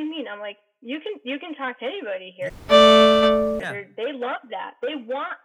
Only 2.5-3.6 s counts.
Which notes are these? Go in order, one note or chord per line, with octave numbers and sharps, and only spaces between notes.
A3 D5